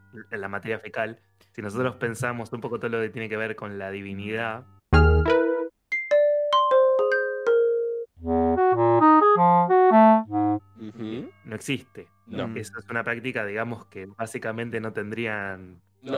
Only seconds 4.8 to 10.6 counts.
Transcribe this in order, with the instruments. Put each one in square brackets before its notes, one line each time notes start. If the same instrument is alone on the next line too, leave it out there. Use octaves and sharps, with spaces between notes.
[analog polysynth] D#2 D#3 G#4 F6
E4 A#4 B4
[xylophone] C7
D5
C6
C5
G#4
G6
A#4
[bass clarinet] E2
F#4
A#2
D#4
G#4
F3
F#4
A3
G#2